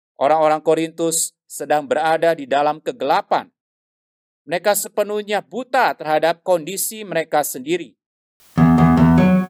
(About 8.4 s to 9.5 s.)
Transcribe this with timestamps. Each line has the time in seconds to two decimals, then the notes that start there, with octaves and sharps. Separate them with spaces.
8.58 E2
8.78 E2
8.97 E2
9.18 F#3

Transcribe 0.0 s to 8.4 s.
orang-orang Korintus sedang berada di dalam kegelapan. Mereka sepenuhnya buta terhadap kondisi mereka sendiri.